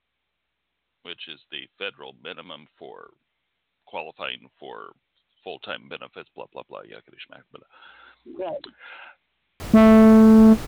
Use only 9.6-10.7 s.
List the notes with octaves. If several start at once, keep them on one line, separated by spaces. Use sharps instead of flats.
A3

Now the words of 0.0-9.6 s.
which is the federal minimum for qualifying for full-time benefits. Blah blah blah. Yakety schmack. But Right.